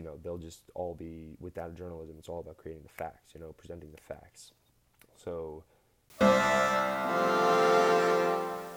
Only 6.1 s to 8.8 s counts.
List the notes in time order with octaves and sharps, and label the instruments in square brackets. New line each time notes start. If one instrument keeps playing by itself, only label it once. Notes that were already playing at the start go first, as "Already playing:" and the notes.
[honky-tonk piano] C2 [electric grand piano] C5 [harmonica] D5 E5
[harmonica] F3 G3 C4 [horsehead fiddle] A4 F5